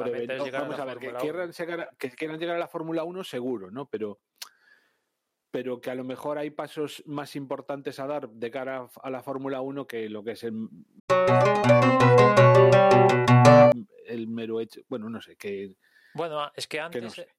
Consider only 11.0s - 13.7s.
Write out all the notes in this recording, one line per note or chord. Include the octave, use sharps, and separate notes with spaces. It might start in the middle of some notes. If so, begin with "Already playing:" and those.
F#3
B2 D#5
D5
G#3
D#5
B2 D5
C4 C5
B2 B4
G#3 C5
B2 C#5
G3
G3
B2
B2
B2
D3 D5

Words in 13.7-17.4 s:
el mero hecho. Bueno, no sé, que, Bueno, es que que antes, no sé.